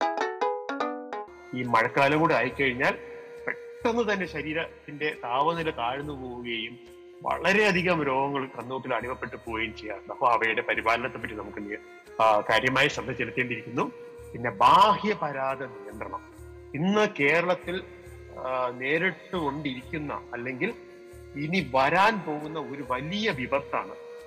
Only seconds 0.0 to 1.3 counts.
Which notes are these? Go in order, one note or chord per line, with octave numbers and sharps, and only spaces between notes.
E4 G#4
G#4
F#4 A4
G#4 B4
C#4
B3 D4
G#3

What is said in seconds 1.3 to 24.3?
ഈ മഴക്കാലം കൂടെ ആയിക്കഴിഞ്ഞാൽ പെട്ടെന്ന് തന്നെ ശരീരത്തിന്റെ താപനില താഴ്ന്നു പോവുകയും വളരെയധികം രോഗങ്ങൾ കന്നുകുട്ടിൽ അടിമപ്പെട്ട് പോവുകയും ചെയ്യാറുണ്ട് അപ്പോൾ അവയുടെ പരിപാലനത്തെ പറ്റി നമുക്ക് കാര്യമായി ശ്രദ്ധ ചെലുത്തേണ്ടിയിരിക്കുന്നു. പിന്നെ ബാഹ്യ പരാത നിയന്ത്രണം. ഇന്ന് കേരളത്തിൽ നേരിട്ട് നേരിട്ടുകൊണ്ടിരിക്കുന്ന അല്ലെങ്കിൽ ഇനി വരാൻ പോകുന്ന ഒരു വലിയ വിപത്താണ്